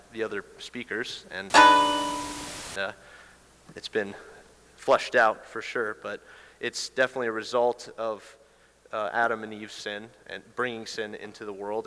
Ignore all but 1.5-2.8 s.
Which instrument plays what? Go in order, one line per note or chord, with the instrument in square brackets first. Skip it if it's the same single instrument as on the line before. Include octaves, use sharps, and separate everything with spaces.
[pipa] G#3 D4 D#4 B4